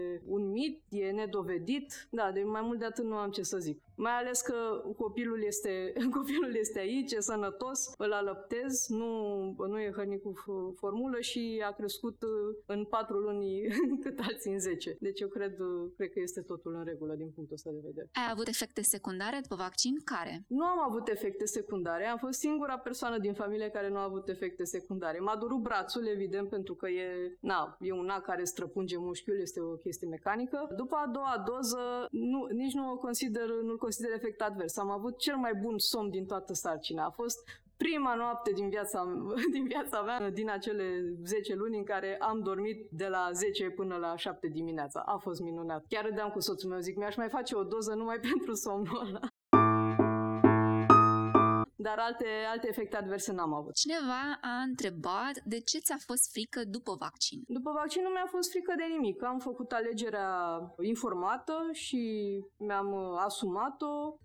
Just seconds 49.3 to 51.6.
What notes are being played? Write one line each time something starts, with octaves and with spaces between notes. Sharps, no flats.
A2 D6
A2
A2
A2 D#6
A2 D6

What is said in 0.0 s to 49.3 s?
un mit, e nedovedit. Da, de mai mult de atât nu am ce să zic. Mai ales că copilul este, copilul este aici, e sănătos, îl alăptez, nu, nu e hrănit cu formulă și a crescut uh, în patru luni cât alții în 10. Deci eu cred, uh, cred că este totul în regulă din punctul ăsta de vedere. Ai avut efecte secundare după vaccin? Care? Nu am avut efecte secundare. Am fost singura persoană din familie care nu a avut efecte secundare. M-a durut brațul, evident, pentru că e, na, e un ac care străpunge mușchiul, este o chestie mecanică. După a doua doză, nu, nici nu o consider, nu-l consider efect advers. Am avut cel mai bun somn din toată sarcina. A fost prima noapte din viața, din viața mea, din acele 10 luni în care am dormit de la 10 până la 7 dimineața. A fost minunat. Chiar râdeam cu soțul meu, zic, mi-aș mai face o doză numai pentru somnul ăla.